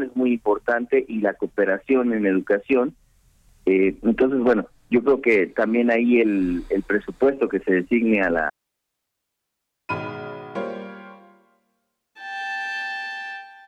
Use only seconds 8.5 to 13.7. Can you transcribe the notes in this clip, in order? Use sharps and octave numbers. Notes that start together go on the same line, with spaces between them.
B1 D#3 G#3 B5 F6 D#7
G3 A#3 F4 C5 C#5
G5 A5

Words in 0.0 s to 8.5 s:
es muy importante y la cooperación en educación. Eh, entonces, bueno, yo creo que también ahí el, el presupuesto que se designe a la,